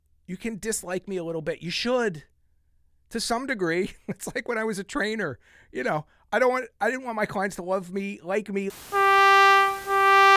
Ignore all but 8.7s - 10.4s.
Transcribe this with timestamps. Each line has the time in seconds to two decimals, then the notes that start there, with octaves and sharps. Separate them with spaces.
8.94 G4
9.87 G4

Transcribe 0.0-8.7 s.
You can dislike me a little bit. You should. To some degree. It's like when I was a trainer. You know, I don't want I didn't want my clients to love me, like me,